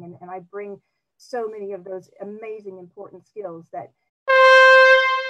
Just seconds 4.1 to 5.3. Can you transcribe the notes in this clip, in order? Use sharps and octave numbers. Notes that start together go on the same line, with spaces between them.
C5